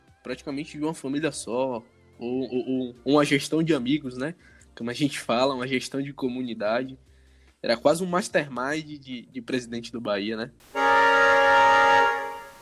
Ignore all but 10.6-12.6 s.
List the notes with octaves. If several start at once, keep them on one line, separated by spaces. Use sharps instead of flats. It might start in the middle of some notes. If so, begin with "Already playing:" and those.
C#4 G#4 A#4 C#5 D5 A#5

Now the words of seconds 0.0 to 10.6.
praticamente de uma família só, ou, ou, ou, uma gestão de amigos, né? Como a gente fala, uma gestão de comunidade. Era quase um mastermind de, de presidente do Bahia, né?